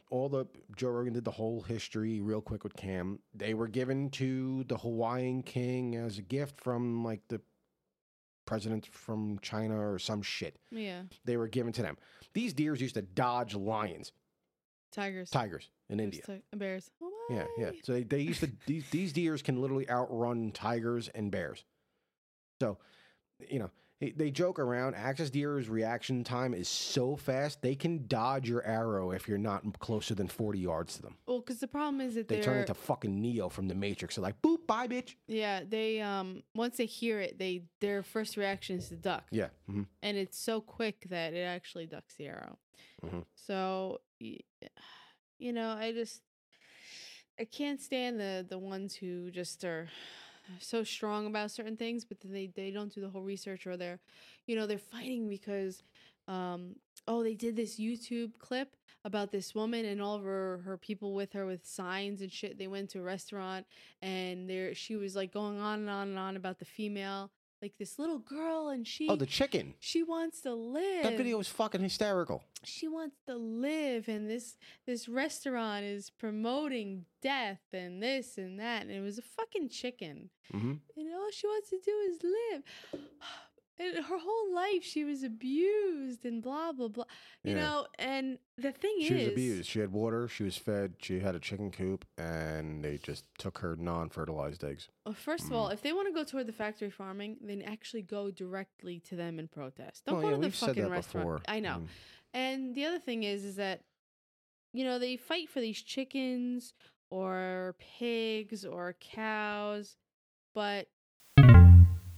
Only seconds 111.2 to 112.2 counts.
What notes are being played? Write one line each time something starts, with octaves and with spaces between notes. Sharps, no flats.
C#3
B2
A#2
F2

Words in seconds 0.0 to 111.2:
all the Joe Rogan did the whole history real quick with Cam. They were given to the Hawaiian king as a gift from like the president from China or some shit. Yeah. They were given to them. These deers used to dodge lions, Tigers. tigers in India. Ti- bears. Oh Yeah, yeah. So they, they used to these these deers can literally outrun tigers and bears. So, you know, they- joke around. Axis deer's reaction time is so fast they can dodge your arrow if you're not closer than forty yards to them. Well, because the problem is that They turn into fucking Neo from the Matrix. They're like, boop, bye, bitch. yeah they um once they hear it they their first reaction is to duck Yeah. mhm. and it's so quick that it actually ducks the arrow. Mhm. So, you know, I just I can't stand the the ones who just are so strong about certain things, but then they they don't do the whole research or they're, you know, they're fighting because, um, oh, they did this YouTube clip about this woman and all of her her people with her with signs and shit. They went to a restaurant and there she was like going on and on and on about the female, like this little girl, and she Oh, the chicken. she wants to live. That video was fucking hysterical. She wants to live, and this this restaurant is promoting death and this and that, and it was a fucking chicken. hmm And all she wants to do is live. And her whole life she was abused and blah blah blah. You Yeah. know, and the thing She is she was abused. She had water. She was fed. She had a chicken coop, and they just took her non-fertilized eggs. Well, first of all, Mm. if they want to go toward the factory farming, then actually go directly to them and protest. Don't Oh, go yeah, to the fucking restaurant. before. I know. Mm. And the other thing is, is that, you know, they fight for these chickens or pigs or cows, but